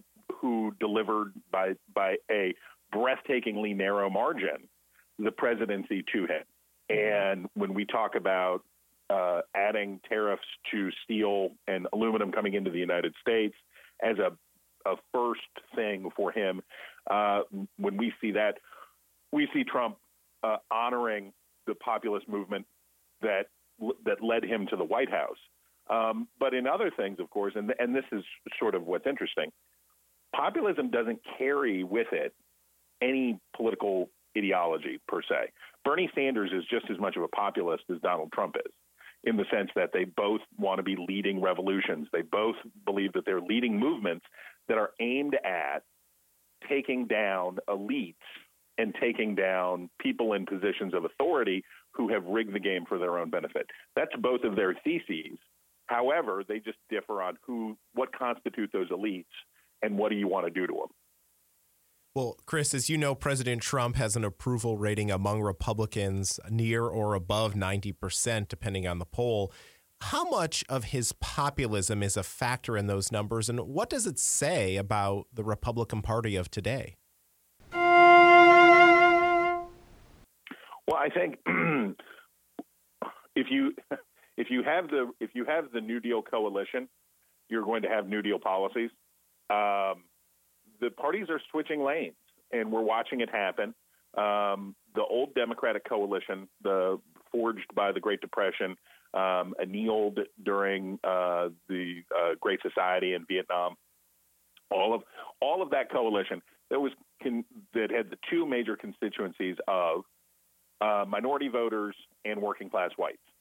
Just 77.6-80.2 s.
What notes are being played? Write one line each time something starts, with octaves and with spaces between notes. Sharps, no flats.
F4 F5